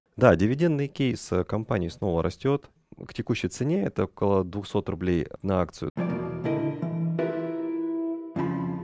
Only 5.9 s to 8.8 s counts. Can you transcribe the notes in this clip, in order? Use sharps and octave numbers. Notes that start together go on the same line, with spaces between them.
C2 F3 C#5 D5
E2 B2 A#3
C#2 A#2 D3 E4 A#4 D#5
E3
E4 F4 G4 A#4 B4 E5
F2 C#3 F3 B5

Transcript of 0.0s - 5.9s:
Да, дивидендный кейс э, компании снова растет. К текущей цене это около 200 рублей на акцию.